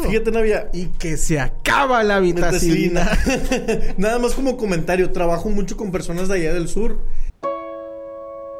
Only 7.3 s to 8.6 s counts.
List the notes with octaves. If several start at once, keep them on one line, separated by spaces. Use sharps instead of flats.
E4 C#5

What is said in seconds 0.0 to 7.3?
Fíjate, Navia. Y que se acaba la vitacilina. Nada más como comentario, trabajo mucho con personas de allá del sur.